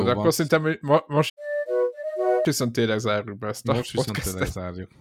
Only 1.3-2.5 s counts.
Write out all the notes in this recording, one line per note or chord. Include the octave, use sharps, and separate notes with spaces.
D5
F#4 B4 D#5
D5
D#5
F#4 B4 D#5